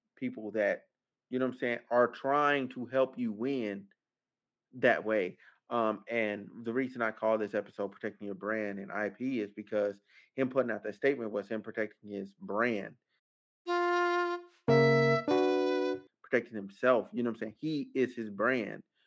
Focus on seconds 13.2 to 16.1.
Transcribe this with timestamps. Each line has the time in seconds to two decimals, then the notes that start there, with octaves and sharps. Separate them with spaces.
13.66 F4
14.68 C#3 A#3 A#4 E5
15.28 D4 F#4 B4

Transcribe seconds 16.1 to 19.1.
protecting himself. You know what I'm saying? He is his brand.